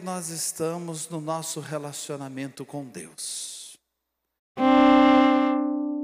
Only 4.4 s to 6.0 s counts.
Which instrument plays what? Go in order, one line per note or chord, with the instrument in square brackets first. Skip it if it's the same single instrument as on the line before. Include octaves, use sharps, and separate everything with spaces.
[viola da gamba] C4 D4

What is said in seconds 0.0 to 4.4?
nós estamos no nosso relacionamento com Deus?